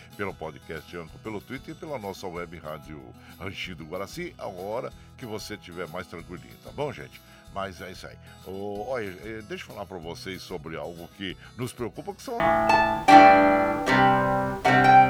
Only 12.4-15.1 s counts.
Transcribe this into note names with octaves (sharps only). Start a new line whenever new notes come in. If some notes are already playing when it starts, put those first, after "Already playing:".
Already playing: A2 E3
A5
A2 E3 G3 D4 G5
C3 G3 C4
C3 G3 C4 F#5
G5